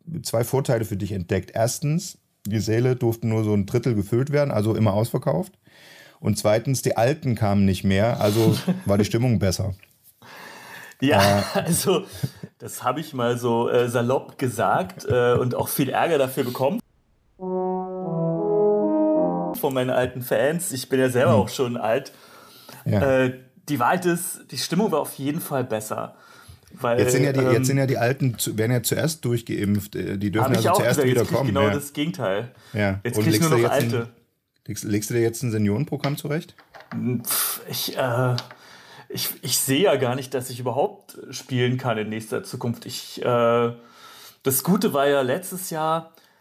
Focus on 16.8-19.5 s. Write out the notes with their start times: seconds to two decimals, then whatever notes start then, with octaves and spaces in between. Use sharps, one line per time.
17.40 F#3
18.02 E3
18.37 G#3
18.81 D#4
19.14 F2